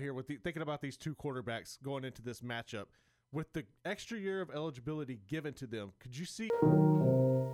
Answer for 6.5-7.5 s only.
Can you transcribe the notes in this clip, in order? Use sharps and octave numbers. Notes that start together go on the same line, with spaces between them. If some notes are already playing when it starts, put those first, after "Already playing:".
Already playing: A#4
D#3 F#3
C3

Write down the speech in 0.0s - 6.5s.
here with the, thinking about these two quarterbacks going into this matchup with the extra year of eligibility given to them, could you see